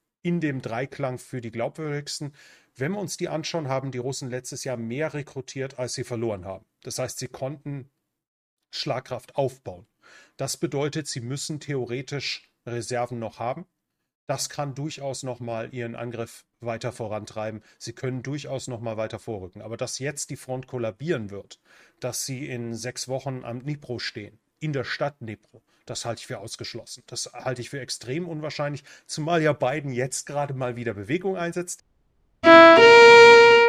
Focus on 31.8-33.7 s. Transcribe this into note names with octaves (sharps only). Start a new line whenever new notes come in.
E4
A#4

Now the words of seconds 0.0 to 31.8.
in dem Dreiklang für die glaubwürdigsten. Wenn wir uns die anschauen, haben die Russen letztes Jahr mehr rekrutiert, als sie verloren haben. Das heißt, sie konnten Schlagkraft aufbauen. Das bedeutet, sie müssen theoretisch Reserven noch haben. Das kann durchaus nochmal ihren Angriff weiter vorantreiben. Sie können durchaus nochmal weiter vorrücken. Aber dass jetzt die Front kollabieren wird, dass sie in sechs Wochen am Dnipro stehen, in der Stadt Dnipro, das halte ich für ausgeschlossen. Das halte ich für extrem unwahrscheinlich, zumal ja Biden jetzt gerade mal wieder Bewegung einsetzt.